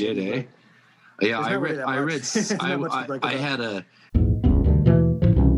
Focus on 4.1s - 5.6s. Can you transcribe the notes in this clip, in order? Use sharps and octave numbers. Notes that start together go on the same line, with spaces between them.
A#1 E2 G#2
E1 C#2 G2 B3
D2 G2 C3 D#3
D#2 B2 E3 A3
A1 A2 C3 F3
C2 B2 E3 C#4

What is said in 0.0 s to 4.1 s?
did, eh? Yeah, I read. I read. I, I, I had a.